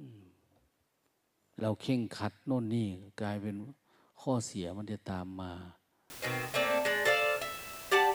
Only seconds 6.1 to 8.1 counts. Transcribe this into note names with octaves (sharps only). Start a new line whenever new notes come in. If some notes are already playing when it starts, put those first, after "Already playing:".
B2 D#3 C4
A3 A#3 C4 D5
G#3 D4
A4 C5 D5 F5
E5
G4 D5 F#5 A5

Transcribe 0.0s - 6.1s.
เราเข่งขัดโน่นนี่กลายเป็นข้อเสียมันจะตามมา